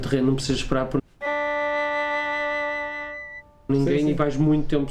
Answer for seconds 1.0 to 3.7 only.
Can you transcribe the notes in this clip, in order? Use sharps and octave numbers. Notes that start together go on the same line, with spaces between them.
D4 B6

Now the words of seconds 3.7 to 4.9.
ninguém sim, e vais muito tempo